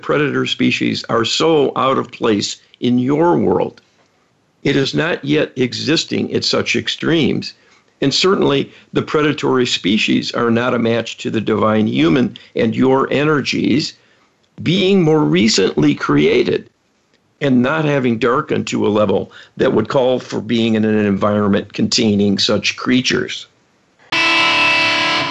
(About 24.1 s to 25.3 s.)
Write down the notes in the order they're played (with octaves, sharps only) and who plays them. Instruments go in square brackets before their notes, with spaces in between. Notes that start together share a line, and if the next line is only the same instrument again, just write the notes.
[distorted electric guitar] D3 E4